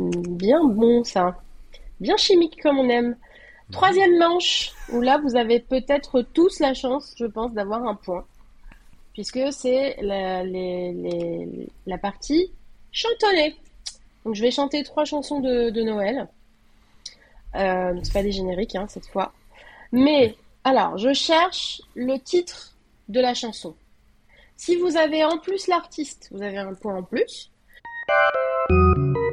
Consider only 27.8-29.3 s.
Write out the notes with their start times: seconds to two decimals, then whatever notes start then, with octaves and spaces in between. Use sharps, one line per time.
27.85 A#5
28.09 D5 E5 G5 C6 D6 F#6
28.34 C5 E5
28.70 E2 F#3 F#4 D#6
28.96 C#3
29.15 A#4 B5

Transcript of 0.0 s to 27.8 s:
bien bon, ça. Bien chimique, comme on aime. Troisième manche, où là, vous avez peut-être tous la chance, je pense, d'avoir un point. Puisque c'est la, les- les- la partie chantonnée. Donc, je vais chanter trois chansons de, de Noël. Euh, c'est pas des génériques, hein, cette fois. Mais, alors, je cherche le titre de la chanson. Si vous avez en plus l'artiste, vous avez un point en plus.